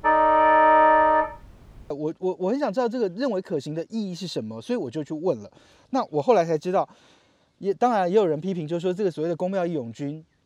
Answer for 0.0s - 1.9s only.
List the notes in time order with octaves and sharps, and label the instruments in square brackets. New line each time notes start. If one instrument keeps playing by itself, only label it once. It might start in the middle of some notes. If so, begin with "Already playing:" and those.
[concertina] D#4 A4 D5